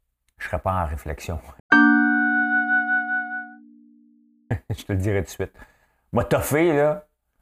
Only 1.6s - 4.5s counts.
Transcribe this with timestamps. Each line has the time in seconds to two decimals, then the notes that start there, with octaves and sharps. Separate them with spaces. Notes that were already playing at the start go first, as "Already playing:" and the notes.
1.72 A#3 D4 F#5 G6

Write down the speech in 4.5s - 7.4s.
je te le dirai tout de suite. Moi, fait, là.